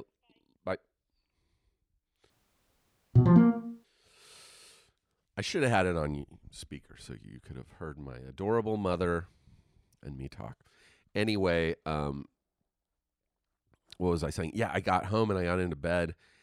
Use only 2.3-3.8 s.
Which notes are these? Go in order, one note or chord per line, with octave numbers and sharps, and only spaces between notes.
B2
F3
A#3